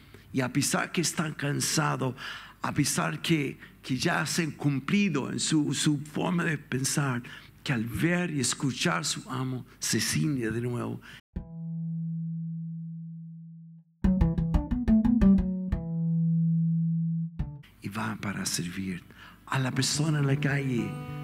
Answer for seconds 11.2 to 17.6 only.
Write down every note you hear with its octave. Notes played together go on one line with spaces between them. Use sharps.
E3
F#3
E3
E3
D4
B3
A3
B3
G3
F#3
E3
D3